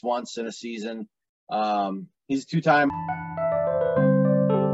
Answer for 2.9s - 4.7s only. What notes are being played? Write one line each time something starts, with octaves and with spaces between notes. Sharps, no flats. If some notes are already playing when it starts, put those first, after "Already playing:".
Already playing: F#2 E3 D4 A5 B5
F#5
E5
D5
C5
B4
D3 G3 C4 C5
D5
A4
G4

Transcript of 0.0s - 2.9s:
once in a season. Um, he's a two-time